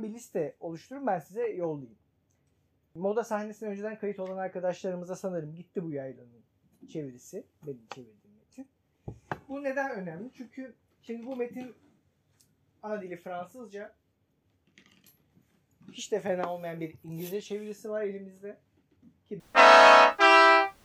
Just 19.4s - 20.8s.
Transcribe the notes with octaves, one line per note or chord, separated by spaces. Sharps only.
A3 B3 C#4 D#4 D#5 E5
E4 G4